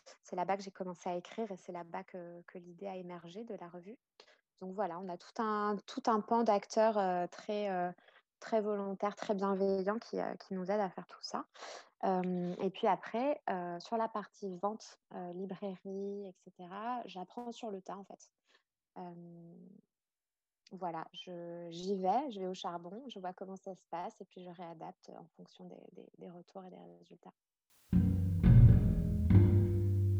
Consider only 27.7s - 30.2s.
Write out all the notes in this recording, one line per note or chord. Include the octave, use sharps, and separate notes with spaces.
F#2 E3
E1 A1
E2 G#3
G2 F4